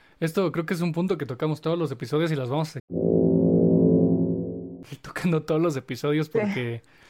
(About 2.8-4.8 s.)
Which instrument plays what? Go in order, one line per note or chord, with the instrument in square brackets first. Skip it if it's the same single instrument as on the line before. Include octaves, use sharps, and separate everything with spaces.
[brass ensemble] A1 F2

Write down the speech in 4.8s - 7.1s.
seguir tocando todos los episodios porque